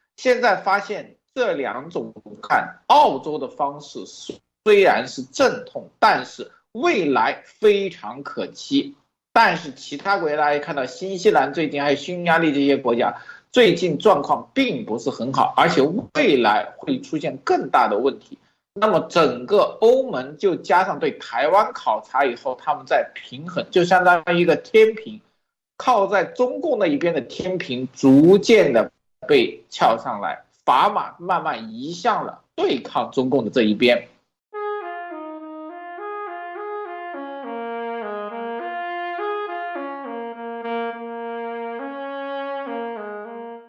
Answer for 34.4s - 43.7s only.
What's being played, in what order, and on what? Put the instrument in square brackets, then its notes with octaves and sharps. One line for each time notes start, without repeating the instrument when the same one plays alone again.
[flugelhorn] G#4
F4
D#4
D#4
F4
G#4
F4
G#4
F4
C#4
A#3
G#3
A#3
F4
G#4
F4
C#4
A#3
A#3
A#3
A#3
C#4
A#3
G#3
A#3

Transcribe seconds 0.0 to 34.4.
现在发现这两种看，澳洲的方式虽然是阵痛，但是。未来非常可期，但是其他国家大家看到，新西兰最近还有匈牙利这些国家最近状况并不是很好，而且未来会出现更大的问题。那么整个欧盟就加上对台湾考察以后，他们在平衡，就相当于一个天平，靠在中共那一边的天平逐渐的被翘上来，砝码慢慢移向了对抗中共的这一边。